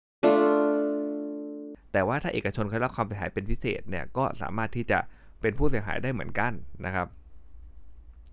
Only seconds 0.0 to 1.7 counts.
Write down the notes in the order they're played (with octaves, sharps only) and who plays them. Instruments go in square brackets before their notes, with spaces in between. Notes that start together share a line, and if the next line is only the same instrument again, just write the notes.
[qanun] A3 D4 F4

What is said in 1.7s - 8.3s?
แต่ว่าถ้าเอกชนเขารับความเสียหายเป็นพิเศษเนี่ยก็สามารถที่จะเป็นผู้เสียหายได้เหมือนกันนะครับ